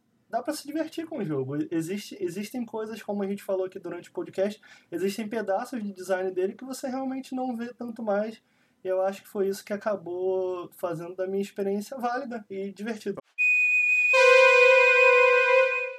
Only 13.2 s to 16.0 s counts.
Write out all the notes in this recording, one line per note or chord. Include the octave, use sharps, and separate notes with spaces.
D#7
B4 C5